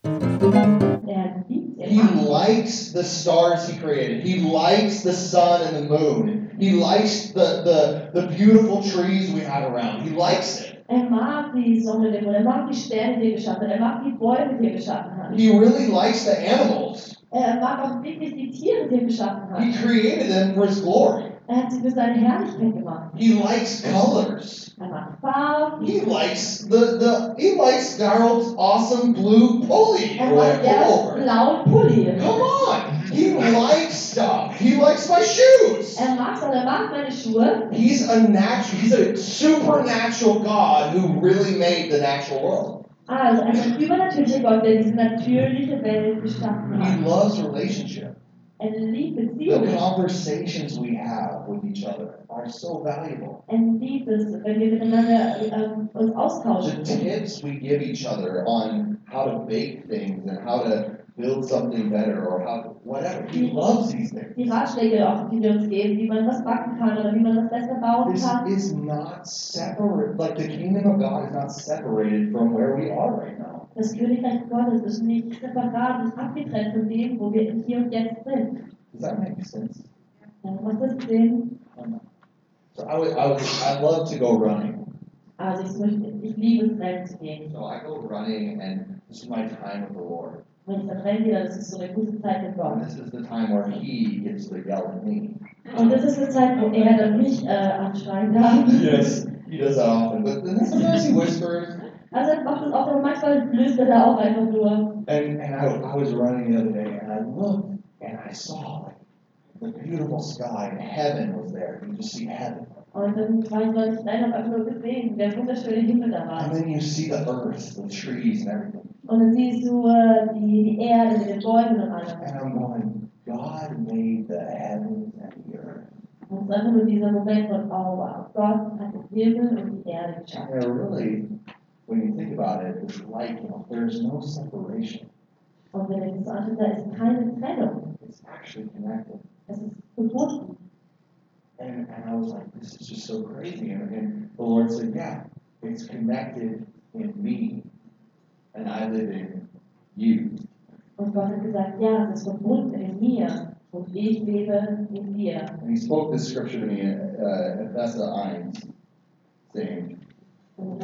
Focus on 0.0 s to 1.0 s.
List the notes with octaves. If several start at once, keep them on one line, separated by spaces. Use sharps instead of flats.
D3 D#3
F2 A#2 F3 C4
G#2 C3 G3 F#4 G4 A#5
G#3 B3 B4 E5 F5 G#5
D3 G#3
G#2 C3 D4 F4 G4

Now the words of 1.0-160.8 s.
und er liebt He likes the stars He created. He likes the sun and the moon. He likes the, the, the beautiful trees we have around. He likes it. Er mag die Sonne, den Mond, er mag die Sterne, die er geschaffen hat, er mag die Bäume, die er geschaffen hat. He really likes the animals. Er mag auch wirklich die Tiere, die er geschaffen He created them for His glory. Er hat sie für seine Herrlichkeit gemacht. He likes colors. Er mag Farben. He likes the, the he likes Daryl's awesome blue pulley Er mag pullover. blauen Pulli. Come on. He likes stuff. He likes my shoes. Er mag er mag meine Schuhe. He's a natural he's a supernatural God who really made the natural world. Also ein übernatürlicher Gott, der diese natürliche Welt geschaffen hat. He loves relationship. Er liebt The conversations we have with each other are so valuable. Er liebt es, wenn wir miteinander ähm, uns The tips we give each other on how to bake things and how to build something better or how whatever. He loves these things. Die Ratschläge, auch, die wir uns geben, wie man was backen kann oder wie man das besser bauen This kann. is not separate. Like the kingdom of God is not separated from where we are right now. Das Königreich Gottes ist nicht separat, nicht abgetrennt von dem, wo wir Hier und Jetzt sind. Does that make sense? Dann macht das Sinn. So I would, I would, I love to go running. Also ich, möchte, ich liebe es, rennen zu gehen. So I go running, and this is my time with the Lord. Wenn ich dann rennen gehe, dann ist so eine gute Zeit mit Gott. This is the time where He gets to yell at me. Und das ist eine Zeit, wo er dann mich äh, anschreien darf. Yes, He does that often. But then sometimes He whispers. Also er macht das auch, aber manchmal löst er da auch einfach nur. And and I, I was running the other day, and I looked, and I saw like the beautiful sky, and heaven was there. You just see heaven. Und dann war ich neulich rein und hab einfach nur gesehen, der wunderschöne Himmel da war. And then you see the earth, the trees, and everything. Und dann siehst du äh, die, die Erde mit den Bäumen und allem. And I'm going, God made the heavens and the earth. Und es einfach nur dieser Moment von, oh wow, Gott hat den Himmel und die Erde geschaffen. They're really, when you think about it, it's like, you know, there's no separation. Und wenn ihr das so anschaut, da ist keine Trennung. It's actually connected. Es ist verbunden. And, and I was like, this is just so crazy. And, and the Lord said, yeah, it's connected in me, and I live in you. Und Gott hat gesagt, ja, es ist verbunden in mir und ich lebe in dir. And He spoke this scripture to me in uh, Ephesus 1, saying, Und